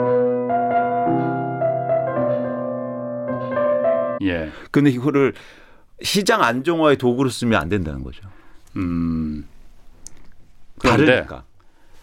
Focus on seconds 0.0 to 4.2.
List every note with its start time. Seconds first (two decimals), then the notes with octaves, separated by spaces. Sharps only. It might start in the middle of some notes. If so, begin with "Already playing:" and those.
Already playing: B2 B4
0.49 F5
0.71 F5
1.06 C3 E3
1.61 E5
1.89 E5
2.07 C5
2.16 B2 D5
2.44 C5
3.28 B2 C5
3.51 C5
3.56 D5
3.84 E5